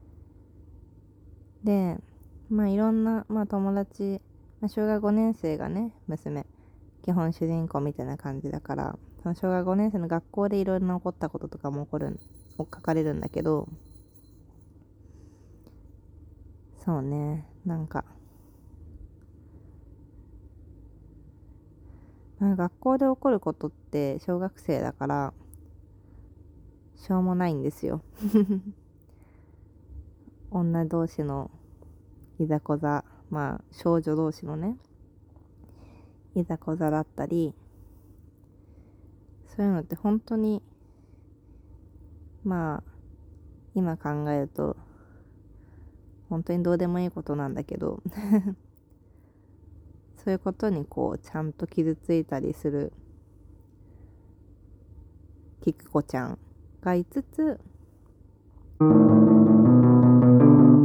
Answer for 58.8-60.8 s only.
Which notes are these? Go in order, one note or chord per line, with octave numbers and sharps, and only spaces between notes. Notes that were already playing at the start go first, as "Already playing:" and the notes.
Already playing: D#3
A2
A2
A2
A2
B2
B2
B2
B2
B2 D3
B2